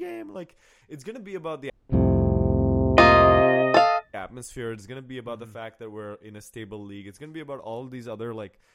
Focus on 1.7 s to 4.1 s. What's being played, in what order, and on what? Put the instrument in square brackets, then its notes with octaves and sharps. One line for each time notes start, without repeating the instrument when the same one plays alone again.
[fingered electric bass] C2 F2 A2 [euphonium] C3
[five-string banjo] A#3 F4 [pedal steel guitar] D#5
[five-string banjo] A4 F5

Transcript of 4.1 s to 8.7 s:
atmosphere. It's gonna be about the mm-hmm. fact that we're in a stable league. It's gonna be about all these other like